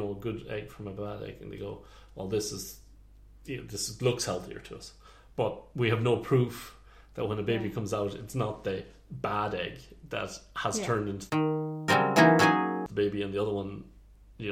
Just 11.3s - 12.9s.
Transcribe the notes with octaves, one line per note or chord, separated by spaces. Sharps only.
D#3
C#3 F#3 G3 C4 A#4
E3 F#3 A#3 C#4 D#4 E4
F#3 C#4 D#4 G#4 G#5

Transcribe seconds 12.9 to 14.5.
the baby, and the other one, you